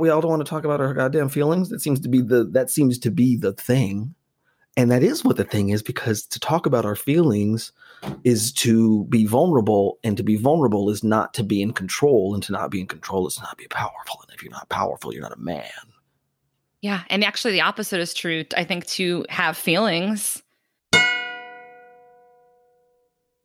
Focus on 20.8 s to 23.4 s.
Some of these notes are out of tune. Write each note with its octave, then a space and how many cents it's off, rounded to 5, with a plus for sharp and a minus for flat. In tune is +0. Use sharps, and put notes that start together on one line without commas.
B4 -10 F#5 -40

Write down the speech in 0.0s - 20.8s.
we all don't want to talk about our goddamn feelings. That seems to be the that seems to be the thing, and that is what the thing is because to talk about our feelings is to be vulnerable, and to be vulnerable is not to be in control, and to not be in control is to not be powerful. And if you're not powerful, you're not a man. Yeah. And actually, the opposite is true. I think to have feelings